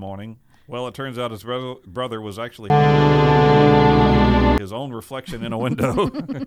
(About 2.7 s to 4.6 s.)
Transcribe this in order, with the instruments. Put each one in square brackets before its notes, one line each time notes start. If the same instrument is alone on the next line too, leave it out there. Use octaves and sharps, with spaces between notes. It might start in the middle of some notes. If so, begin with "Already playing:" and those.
Already playing: [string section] C2 B2 G#3 D4 [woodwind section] D3